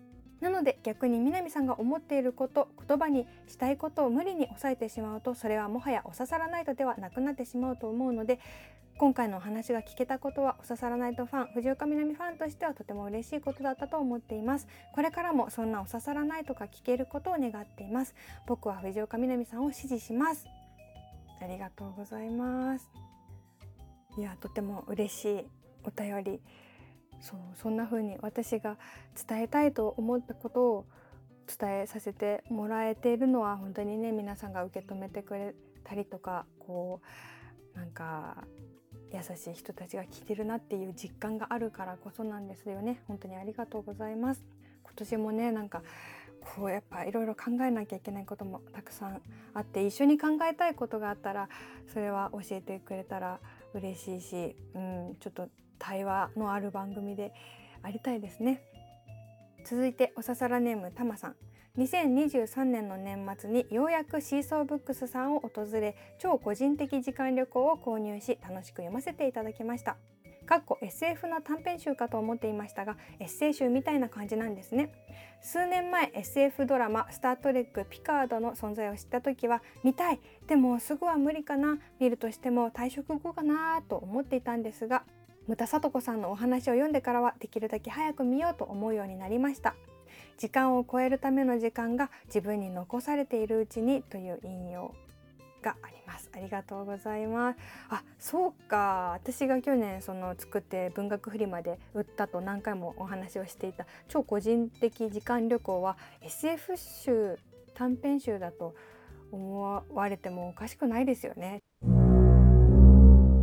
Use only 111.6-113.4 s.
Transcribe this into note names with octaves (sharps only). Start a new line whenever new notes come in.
B1
C2